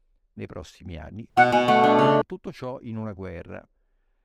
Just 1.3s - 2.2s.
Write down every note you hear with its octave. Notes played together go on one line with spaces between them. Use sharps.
B2 F#5
B2 G#5
A3 F#5
D4
C#3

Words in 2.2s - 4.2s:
Tutto ciò in una guerra.